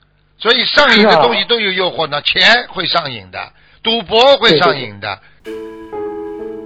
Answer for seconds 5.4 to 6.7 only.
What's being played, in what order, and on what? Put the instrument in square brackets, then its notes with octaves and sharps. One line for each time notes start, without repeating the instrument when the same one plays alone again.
[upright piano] A3 [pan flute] E4
[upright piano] G#4
A3